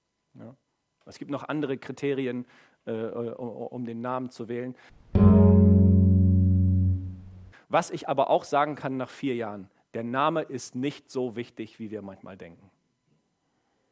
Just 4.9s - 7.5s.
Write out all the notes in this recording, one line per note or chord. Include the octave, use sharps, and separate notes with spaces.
F#2 G#3